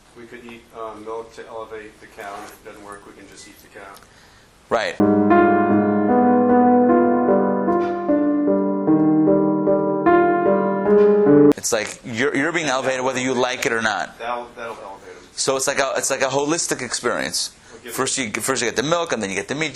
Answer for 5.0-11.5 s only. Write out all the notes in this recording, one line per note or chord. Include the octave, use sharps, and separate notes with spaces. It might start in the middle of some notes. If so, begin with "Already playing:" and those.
Already playing: G#2 G3
F4
G#2
B3
B3
F4
G3
F4
D4
G3
D#3
G3
G3
F4
G3
G#3
D3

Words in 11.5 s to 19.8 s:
It's like you're, you're being elevated whether you like it or not. That'll, that'll elevate them. So it's like a it's like a holistic experience. First you first you get the milk and then you get the meat.